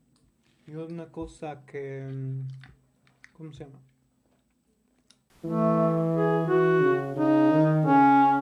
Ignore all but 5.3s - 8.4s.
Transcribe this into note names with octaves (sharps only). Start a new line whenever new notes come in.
E3 A3
G#4
E3 F#4
C#3
C#3 D#4
D#3
C#3 C#4